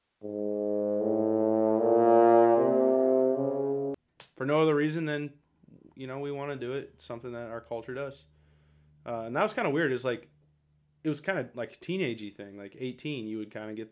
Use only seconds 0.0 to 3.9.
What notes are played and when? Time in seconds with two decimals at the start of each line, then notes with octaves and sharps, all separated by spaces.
0.23 G#2
1.02 A2
1.80 A#2
2.57 C3
3.35 C#3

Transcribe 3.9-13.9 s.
for no other reason than you know we want to do it It's something that our culture does uh, and that was kind of weird Is like it was kind of like a teenagey thing like 18 you would kind of get